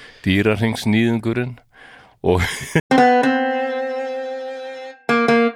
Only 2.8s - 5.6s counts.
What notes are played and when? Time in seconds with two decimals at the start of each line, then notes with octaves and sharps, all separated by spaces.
2.91 C4
2.98 B3
3.23 C4
5.09 A#3
5.28 A#3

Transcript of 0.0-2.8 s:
Dýrarhingsnýðingurinn og